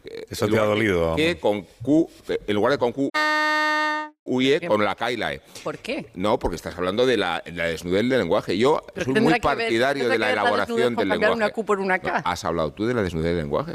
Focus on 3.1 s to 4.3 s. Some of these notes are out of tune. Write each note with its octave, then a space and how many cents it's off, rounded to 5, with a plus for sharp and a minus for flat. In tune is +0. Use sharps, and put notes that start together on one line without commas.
D#4 -35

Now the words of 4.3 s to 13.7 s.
U y E, con la K y la E. ¿Por qué? No, porque estás hablando de la, la desnudez del lenguaje. Yo Pero soy muy que ver- partidario tendrá de la que ver elaboración con del cambiar lenguaje. una Q por una K. ¿Has hablado tú de la desnudez del lenguaje?